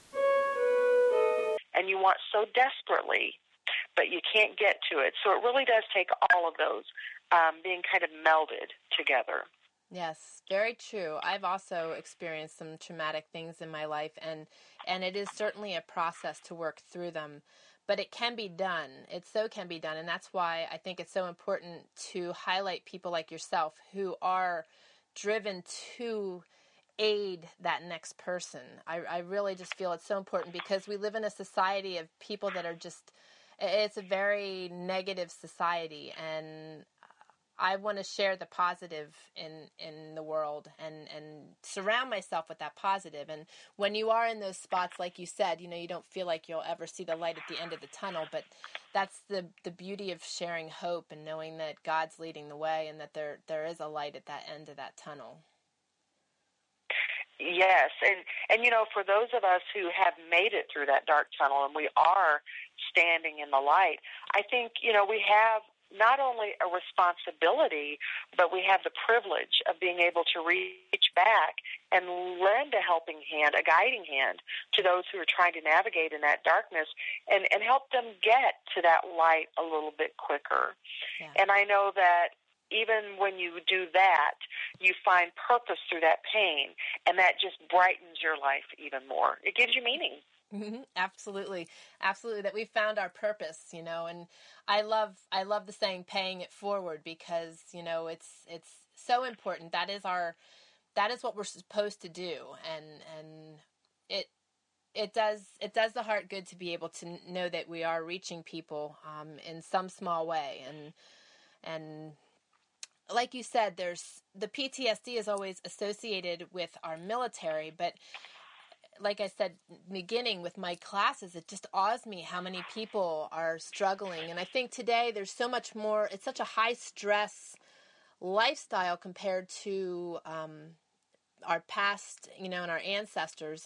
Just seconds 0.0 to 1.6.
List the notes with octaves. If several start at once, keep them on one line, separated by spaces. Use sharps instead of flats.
C#5
B4
A4 D#5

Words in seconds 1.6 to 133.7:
and you want so desperately but you can't get to it. So it really does take all of those um, being kind of melded together. Yes, very true. I've also experienced some traumatic things in my life and and it is certainly a process to work through them, but it can be done. It so can be done and that's why I think it's so important to highlight people like yourself who are driven to aid that next person. I, I really just feel it's so important because we live in a society of people that are just it's a very negative society and I want to share the positive in in the world and and surround myself with that positive. And when you are in those spots, like you said, you know, you don't feel like you'll ever see the light at the end of the tunnel. But that's the the beauty of sharing hope and knowing that God's leading the way and that there there is a light at that end of that tunnel. Yes, and and you know, for those of us who have made it through that dark tunnel and we are standing in the light, I think, you know, we have not only a responsibility, but we have the privilege of being able to reach back and lend a helping hand, a guiding hand to those who are trying to navigate in that darkness and, and help them get to that light a little bit quicker. Yeah. And I know that even when you do that, you find purpose through that pain, and that just brightens your life even more. It gives you meaning. Mm-hmm. Absolutely, absolutely. That we found our purpose, you know, and I love I love the saying "paying it forward" because you know it's it's so important. That is our that is what we're supposed to do, and and it it does it does the heart good to be able to know that we are reaching people um, in some small way, and and like you said, there's the PTSD is always associated with our military, but like I said, beginning with my classes, it just awes me how many people are struggling. And I think today there's so much more, it's such a high stress lifestyle compared to um, our past, you know, and our ancestors.